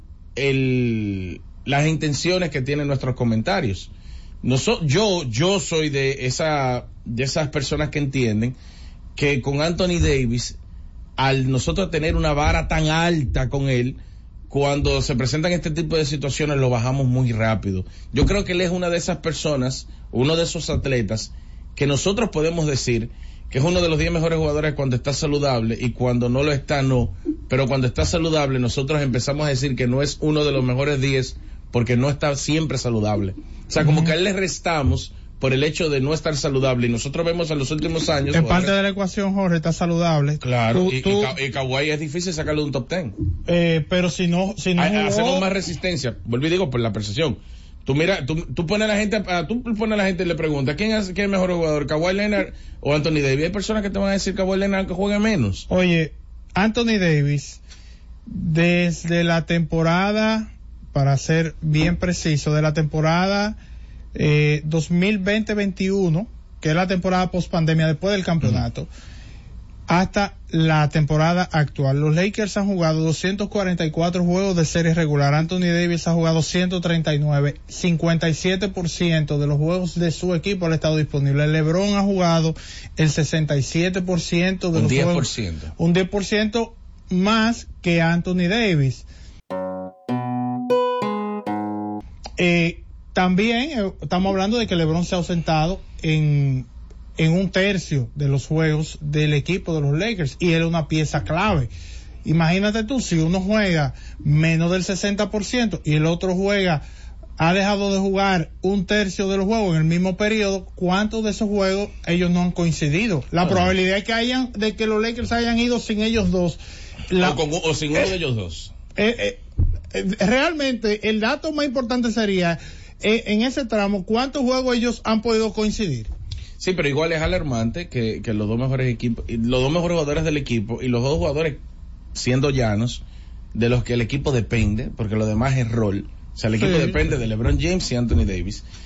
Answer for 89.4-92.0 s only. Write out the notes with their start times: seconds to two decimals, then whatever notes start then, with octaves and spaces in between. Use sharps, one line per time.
89.50 F#2
90.09 B2
90.70 B4
91.02 G#3
91.47 G#2